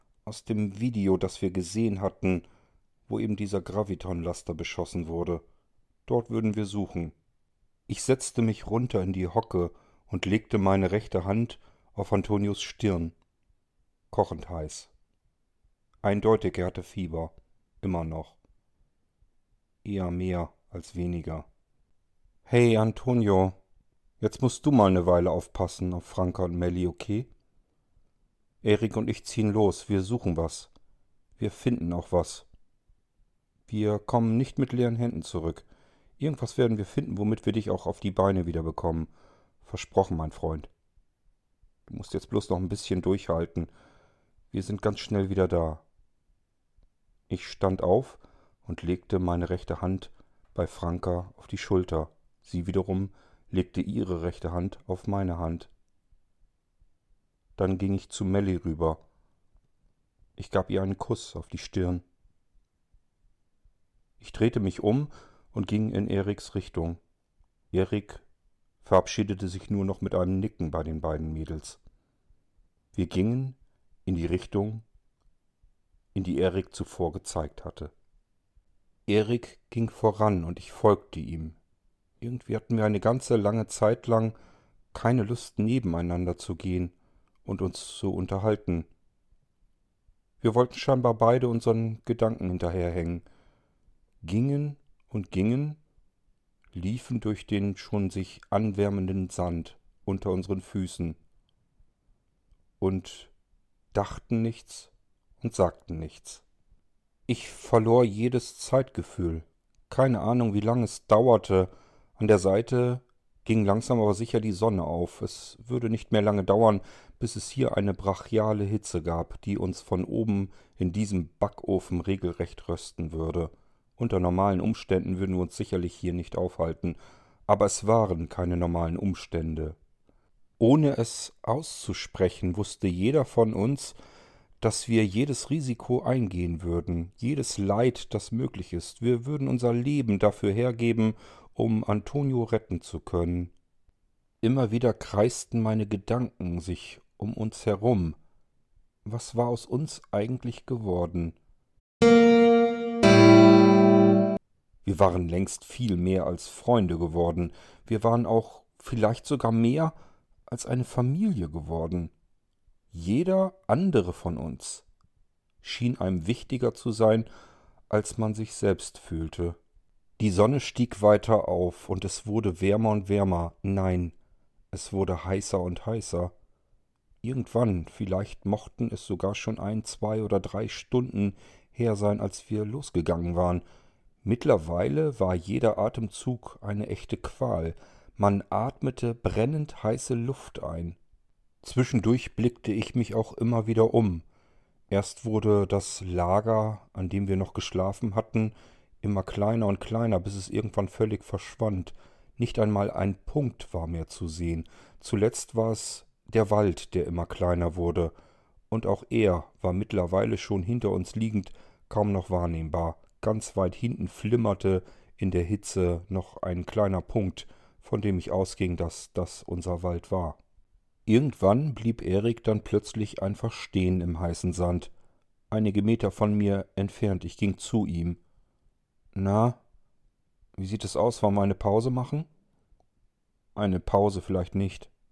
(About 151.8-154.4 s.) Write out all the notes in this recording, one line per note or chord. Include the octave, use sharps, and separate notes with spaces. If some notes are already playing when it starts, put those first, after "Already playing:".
A#3
A2 G3 E4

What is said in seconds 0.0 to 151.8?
aus dem Video, das wir gesehen hatten, wo eben dieser Gravitonlaster beschossen wurde. Dort würden wir suchen. Ich setzte mich runter in die Hocke und legte meine rechte Hand auf Antonius Stirn. Kochend heiß. Eindeutig, er hatte Fieber. Immer noch. Eher mehr als weniger. Hey, Antonio, Jetzt musst du mal eine Weile aufpassen auf Franka und Melly, okay? Erik und ich ziehen los, wir suchen was. Wir finden auch was. Wir kommen nicht mit leeren Händen zurück. Irgendwas werden wir finden, womit wir dich auch auf die Beine wieder bekommen. Versprochen, mein Freund. Du musst jetzt bloß noch ein bisschen durchhalten. Wir sind ganz schnell wieder da. Ich stand auf und legte meine rechte Hand bei Franka auf die Schulter. Sie wiederum legte ihre rechte Hand auf meine Hand. Dann ging ich zu Melly rüber. Ich gab ihr einen Kuss auf die Stirn. Ich drehte mich um und ging in Eriks Richtung. Erik verabschiedete sich nur noch mit einem Nicken bei den beiden Mädels. Wir gingen in die Richtung, in die Erik zuvor gezeigt hatte. Erik ging voran und ich folgte ihm. Irgendwie hatten wir eine ganze lange Zeit lang keine Lust nebeneinander zu gehen und uns zu unterhalten. Wir wollten scheinbar beide unseren Gedanken hinterherhängen, gingen und gingen, liefen durch den schon sich anwärmenden Sand unter unseren Füßen und dachten nichts und sagten nichts. Ich verlor jedes Zeitgefühl. Keine Ahnung, wie lange es dauerte, an der Seite ging langsam aber sicher die Sonne auf. Es würde nicht mehr lange dauern, bis es hier eine brachiale Hitze gab, die uns von oben in diesem Backofen regelrecht rösten würde. Unter normalen Umständen würden wir uns sicherlich hier nicht aufhalten, aber es waren keine normalen Umstände. Ohne es auszusprechen, wusste jeder von uns, dass wir jedes Risiko eingehen würden, jedes Leid, das möglich ist. Wir würden unser Leben dafür hergeben, um Antonio retten zu können. Immer wieder kreisten meine Gedanken sich um uns herum. Was war aus uns eigentlich geworden?